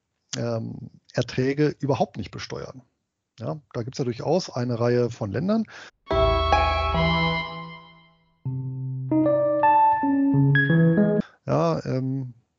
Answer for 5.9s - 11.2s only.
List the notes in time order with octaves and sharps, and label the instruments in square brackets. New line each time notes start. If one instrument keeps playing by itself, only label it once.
[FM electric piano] A1 D#2 G4 [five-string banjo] E4 [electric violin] E5 C#6
[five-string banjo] G#5 [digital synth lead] D7
[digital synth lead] E3 [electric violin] B5 C6
[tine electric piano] C3
D#4
D5
A5
C#4
C#3
G#6
E3
G#3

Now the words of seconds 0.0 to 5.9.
ähm, Erträge überhaupt nicht besteuern. Ja, da gibt es ja durchaus eine Reihe von Ländern,